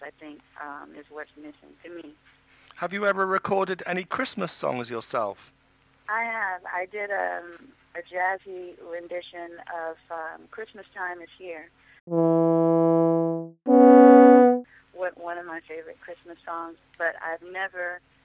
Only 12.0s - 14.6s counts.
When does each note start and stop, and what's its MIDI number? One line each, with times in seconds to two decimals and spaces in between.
12.10 13.48 52
13.69 14.57 59
13.69 14.39 61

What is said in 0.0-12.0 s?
I think um, is what's missing to me. Have you ever recorded any Christmas songs yourself? I have. I did um, a jazzy rendition of um, "Christmas Time Is Here."